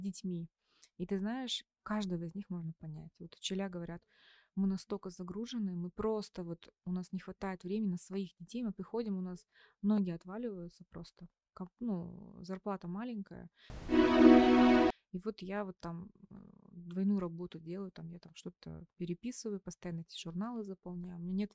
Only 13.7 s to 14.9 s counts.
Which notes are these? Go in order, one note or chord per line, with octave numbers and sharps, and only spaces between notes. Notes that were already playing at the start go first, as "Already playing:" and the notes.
B3 D#4 E4 F#4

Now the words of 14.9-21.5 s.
и вот я вот там э, двойную работу делаю, там я там что-то переписываю, постоянно эти журналы заполняю, у меня нет